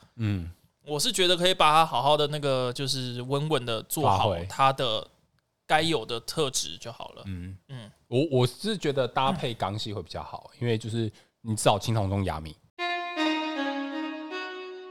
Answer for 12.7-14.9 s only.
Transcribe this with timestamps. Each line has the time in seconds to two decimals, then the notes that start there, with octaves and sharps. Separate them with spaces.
12.79 F4
13.17 D#4
13.56 C#4
13.93 D#4
14.31 F#4